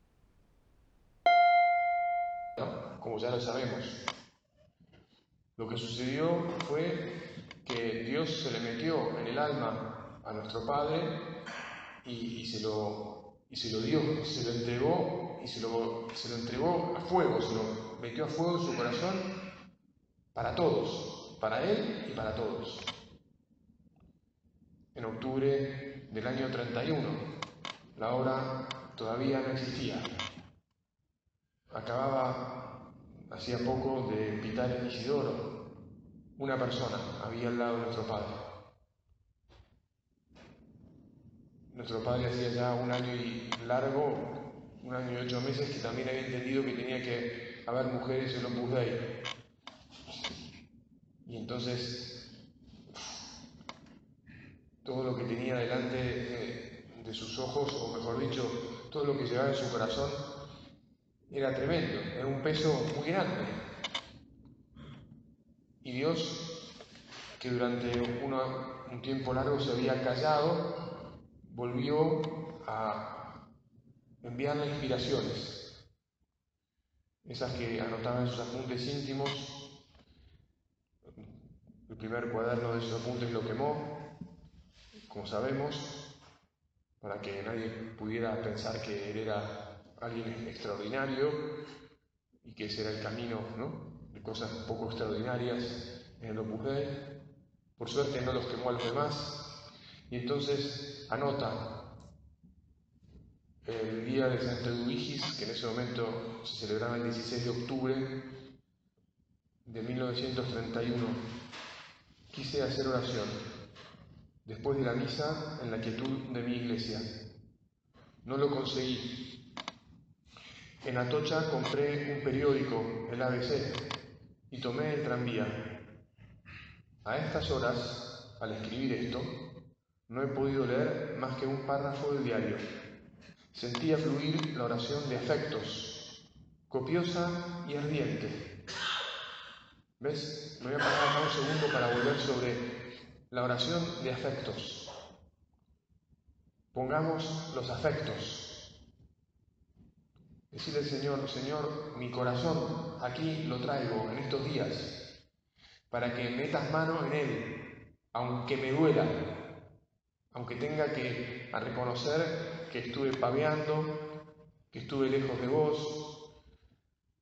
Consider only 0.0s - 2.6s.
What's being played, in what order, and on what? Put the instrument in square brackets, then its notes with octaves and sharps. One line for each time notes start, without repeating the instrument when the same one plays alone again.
[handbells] F5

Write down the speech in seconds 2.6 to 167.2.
¿no? Como ya lo sabemos. Lo que sucedió fue que Dios se le metió en el alma a nuestro Padre y, se lo, y se lo dio, se lo entregó y se lo, se lo entregó a fuego, se lo metió a fuego en su corazón para todos, para él y para todos. En octubre del año 31, la obra todavía no existía. Acababa hacía poco de pitar el Isidoro. Una persona había al lado de nuestro padre. Nuestro padre hacía ya un año y largo, un año y ocho meses, que también había entendido que tenía que haber mujeres en Opus Dei. Y entonces, todo lo que tenía delante de, sus ojos, o mejor dicho, todo lo que llevaba en su corazón, era tremendo, era un peso muy grande. Y Dios, que durante un tiempo largo se había callado, volvió a enviarle inspiraciones, esas que anotaba en sus apuntes íntimos, primer cuaderno de esos apuntes lo quemó, como sabemos, para que nadie pudiera pensar que él era alguien extraordinario y que ese era el camino ¿no? de cosas poco extraordinarias en el Opus Dei. Por suerte no los quemó a los demás. Y entonces anota el día de Santo Eduvigis, que en ese momento se celebraba el 16 de octubre de 1931, quise hacer oración después de la misa en la quietud de mi iglesia. No lo conseguí. En Atocha compré un periódico, el ABC, y tomé el tranvía. A estas horas, al escribir esto, no he podido leer más que un párrafo del diario. Sentía fluir la oración de afectos, copiosa y ardiente. ¿Ves? Me voy a parar acá un segundo para volver sobre la oración de afectos. Pongamos los afectos. Decirle al Señor, Señor, mi corazón aquí lo traigo en estos días, para que metas mano en él, aunque me duela, aunque tenga que reconocer que estuve paveando, que estuve lejos de vos,